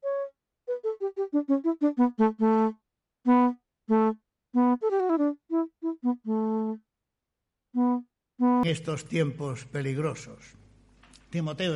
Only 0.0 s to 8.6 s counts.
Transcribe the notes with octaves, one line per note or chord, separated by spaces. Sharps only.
C#5
B4
A4
G4
G4
D4
C#4
E4
D4
B3
A3
A3
B3
A3
B3
A4
G4
F#4
E4
D4
E4
E4
B3
A3
B3
B3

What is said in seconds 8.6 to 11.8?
estos tiempos peligrosos. Timoteo